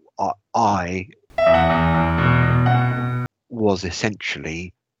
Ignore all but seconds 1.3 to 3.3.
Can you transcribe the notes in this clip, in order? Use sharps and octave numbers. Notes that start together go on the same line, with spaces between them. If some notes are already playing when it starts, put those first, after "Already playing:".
E5
E2
F#5
E2
E2
B2
B2
B2 F#5
B2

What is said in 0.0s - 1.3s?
I, I